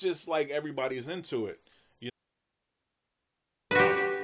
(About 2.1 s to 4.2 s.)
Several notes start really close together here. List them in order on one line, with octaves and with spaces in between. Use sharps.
B4 F#4 G4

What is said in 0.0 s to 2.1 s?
just like everybody's into it, you